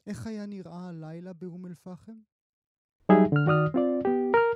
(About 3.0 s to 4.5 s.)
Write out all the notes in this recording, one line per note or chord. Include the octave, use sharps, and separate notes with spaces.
F#3 G3 D#4 G4 G#4 E5
D3 F6
D#3 F#4 D5 D#6 F6
C4 F4 D5
B3 G4
A#4 F6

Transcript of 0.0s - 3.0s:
איך היה נראה הלילה באום אל-פחם?